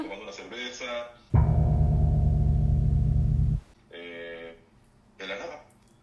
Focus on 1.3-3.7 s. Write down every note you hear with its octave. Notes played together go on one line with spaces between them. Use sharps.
D#1 G#1 D2 A#2